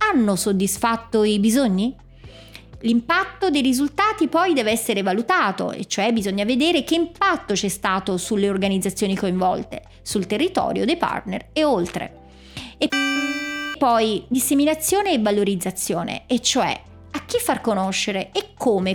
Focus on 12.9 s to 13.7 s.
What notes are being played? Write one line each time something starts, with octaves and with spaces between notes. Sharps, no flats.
C#4 D6 G6 B6 D7 F#7
D4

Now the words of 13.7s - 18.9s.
poi disseminazione e valorizzazione, e cioè chi far conoscere e come